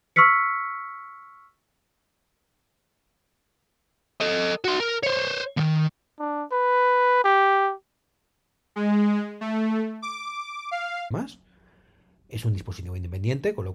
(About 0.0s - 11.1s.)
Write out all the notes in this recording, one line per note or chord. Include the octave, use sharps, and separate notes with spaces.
C#6 E6 F6 B6 C#7
A4 D#5
F#4 C6
A#4
C5 C#5
D#2 D#3
D4
B4
G4
G#3
A3
D6
F5